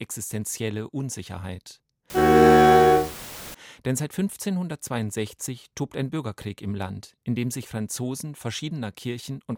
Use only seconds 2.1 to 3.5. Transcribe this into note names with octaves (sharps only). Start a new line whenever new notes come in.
D#2 F#4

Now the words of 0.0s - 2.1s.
existenzielle Unsicherheit.